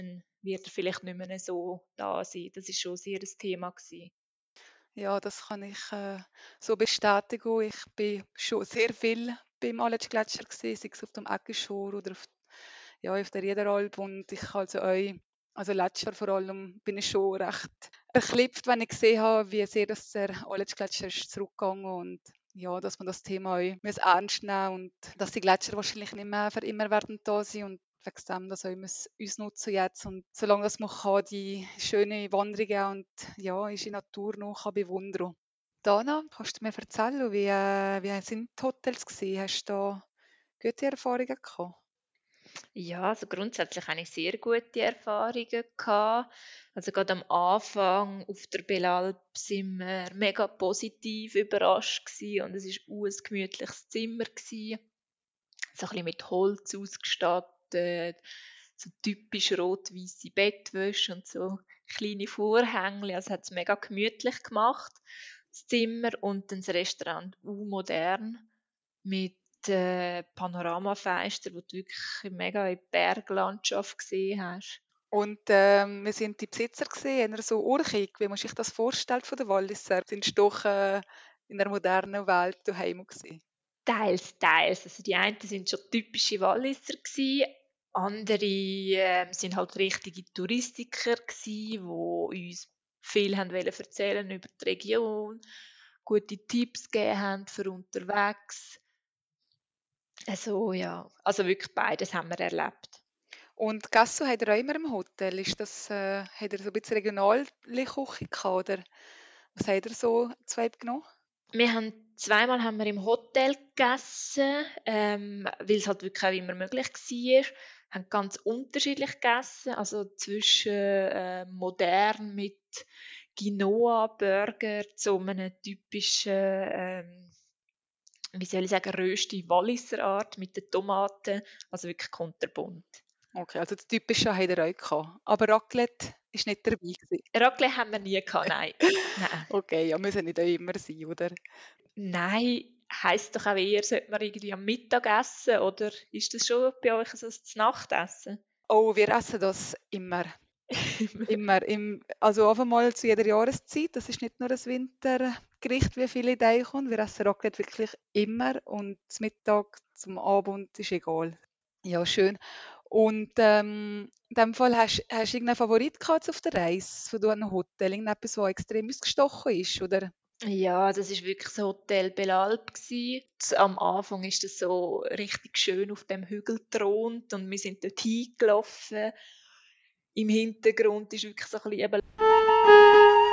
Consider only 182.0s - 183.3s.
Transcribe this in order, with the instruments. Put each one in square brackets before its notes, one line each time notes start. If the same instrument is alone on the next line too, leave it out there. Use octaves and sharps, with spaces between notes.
[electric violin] A4
[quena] A#5
A5
A#5
[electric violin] G#4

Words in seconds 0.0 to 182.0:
dann wird er vielleicht nicht mehr so da sein. Das ist schon sehr ein Thema gewesen. Ja, das kann ich äh, so bestätigen. Ich bin schon sehr viel beim Aletsch-Gletscher gesehen, sei es auf dem Eggenschor oder auf, ja, auf der Riederalp und ich also euch also letztes Jahr vor allem bin ich schon recht erklippt, wenn ich gesehen habe, wie sehr das der Aletsch-Gletscher ist zurückgegangen und ja, dass man das Thema auch ernst nehmen und dass die Gletscher wahrscheinlich nicht mehr für immer werden da sein und wegen dem, dass wir uns nutzen jetzt und solange das man kann, die schöne Wanderungen und ja, unsere Natur noch kann bewundern Dana, kannst du mir erzählen, wie, wie sind die Hotels gewesen? Hast du da gute Erfahrungen gehabt? Ja, also grundsätzlich habe ich sehr gute Erfahrungen gehabt. Also gerade am Anfang auf der Belalp sind wir mega positiv überrascht gewesen und es war ein gemütliches Zimmer gewesen. So ein bisschen mit Holz ausgestattet äh, so typisch rot-weiße Bettwäsche und so kleine Vorhänge. Also hat es mega gemütlich gemacht, das Zimmer und dann das Restaurant u modern mit äh, Panoramafenster, wo du wirklich mega in Berglandschaft gesehen hast. Und ähm, wir sind die Besitzer gesehen, einer so urchig, wie man sich das vorstellt von der Walliser. Sind doch äh, in der modernen Welt daheim gewesen. Teils, teils. Also die einen sind schon typische Walliser gewesen, andere äh, sind halt richtige Touristiker gewesen, wo uns viel haben wollen erzählen über die Region, gute Tipps gegeben haben für unterwegs. So, ja. Also wirklich beides haben wir erlebt. Und Gasso hat er auch immer im Hotel. Ist das, äh, hat er so ein bisschen regionale Küche gehabt, oder was hat er so zwei genommen? Wir haben zweimal haben wir im Hotel gegessen, ähm, weil es halt wirklich auch immer möglich war. Haben ganz unterschiedlich gegessen, also zwischen äh, modern mit Quinoa-Burger zu einem typischen, ähm, wie soll ich sagen, rösti Walliser Art mit den Tomaten, also wirklich kunterbunt. Okay, also das Typische hat er auch gehabt. Aber Raclette ist nicht dabei gewesen. Raclette haben wir nie gehabt, nein. nein. Okay, ja, müssen nicht auch immer sein, oder? Nein, heisst doch auch eher, sollte man irgendwie am Mittag essen, oder ist das schon bei euch so das Nachtessen? Oh, wir essen das immer. immer. Im, also auf einmal zu jeder Jahreszeit. Das ist nicht nur ein Wintergericht, wie viele Ideen kommen. Wir essen Raclette wirklich immer und zum Mittag, zum Abend ist egal. Ja, schön. Und ähm, in dem Fall hast, hast du irgendeinen Favorit gehabt auf der Reise, von einem Hotel, irgendetwas, das extrem ausgestochen ist, oder? Ja, das ist wirklich so Hotel Belalp. Am Anfang ist das so richtig schön auf dem Hügel thront und wir sind dort hingelaufen. Im Hintergrund ist wirklich so ein bisschen eben